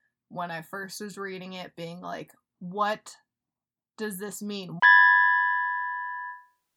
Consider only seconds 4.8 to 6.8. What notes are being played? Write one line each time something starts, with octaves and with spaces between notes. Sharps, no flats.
B5 G#6 A6